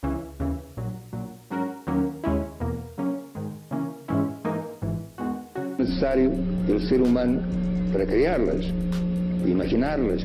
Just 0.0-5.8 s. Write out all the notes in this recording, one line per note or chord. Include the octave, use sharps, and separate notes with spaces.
C#2 C#3 E3
D#2 C#3 E3
A#1 A#2 F#3
A#1 A#2 F#3
G#2 F#3 C#4 F#4 A#4
D#2 D#3 F#3 A#3 C#4
D#2 C#3 G#3 C#4 E4
E2 B2 A#3
C#3 F#3 A#3 C#4
G#2 D#3 G#3
C#3 E3 A#3 C#4
G#2 E3 G#3 C#4 E4
G#2 E3 A#3 D#4
G#1 G#2 E3
E2 D#3 G#3 B3 F#4
C#3 F#3 C#4 F#4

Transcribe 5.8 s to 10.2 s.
necessário o ser humano para criá-las, imaginá-las,